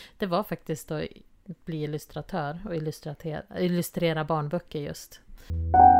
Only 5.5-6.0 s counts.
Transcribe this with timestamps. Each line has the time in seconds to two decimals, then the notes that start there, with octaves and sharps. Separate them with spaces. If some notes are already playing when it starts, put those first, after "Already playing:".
Already playing: E2
5.74 F#5
5.79 G5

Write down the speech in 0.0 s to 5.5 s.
det var faktiskt att bli illustratör och illustrera, illustrera barnböcker just.